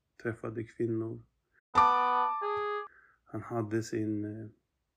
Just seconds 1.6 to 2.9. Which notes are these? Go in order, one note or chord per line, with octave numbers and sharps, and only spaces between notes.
B3 A5 D6
G#4